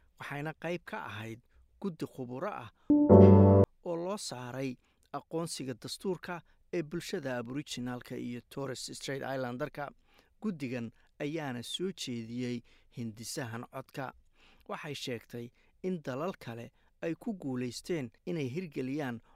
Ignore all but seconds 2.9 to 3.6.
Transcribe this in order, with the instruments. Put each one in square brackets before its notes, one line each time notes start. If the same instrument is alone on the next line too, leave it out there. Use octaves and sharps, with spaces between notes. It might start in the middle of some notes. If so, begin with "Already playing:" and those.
Already playing: [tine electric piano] D4
[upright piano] G2 F#3 A3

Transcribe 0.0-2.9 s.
waxayna qayb ka ahayd guddi khuburo ah